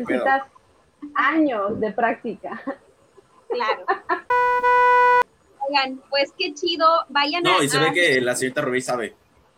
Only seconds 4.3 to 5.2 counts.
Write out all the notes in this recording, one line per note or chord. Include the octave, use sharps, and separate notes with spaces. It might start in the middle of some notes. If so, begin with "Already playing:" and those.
Already playing: B4
B4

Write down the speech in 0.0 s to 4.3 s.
pedo? necesitas años de práctica. Claro.